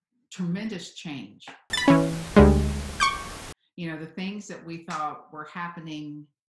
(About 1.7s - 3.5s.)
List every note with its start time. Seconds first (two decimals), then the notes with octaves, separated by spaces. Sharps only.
1.73 B5 A6
1.88 E3 C#4
2.36 D2 D3 G3 G#3
3.00 C#6 D6 G6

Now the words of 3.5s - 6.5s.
you know, the things that we thought were happening